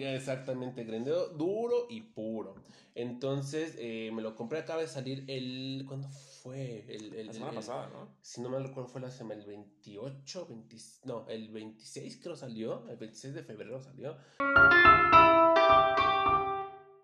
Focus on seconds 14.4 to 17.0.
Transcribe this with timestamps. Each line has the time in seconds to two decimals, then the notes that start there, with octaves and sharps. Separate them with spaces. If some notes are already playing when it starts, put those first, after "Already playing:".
Already playing: C#4
14.56 F6
14.71 F4
14.85 E6
15.12 E4 E6
15.56 G4
15.70 D6
15.97 G4 C#6
16.26 D6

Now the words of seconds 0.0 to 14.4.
Exactamente, grindeo duro y puro. Entonces, eh, me lo compré, acaba de salir el... ¿Cuándo fue? El, el- La semana el- pasada, ¿no? Si no me recuerdo, fue la semana, el 28, 20 no, el 26 creo salió, el 26 de febrero salió.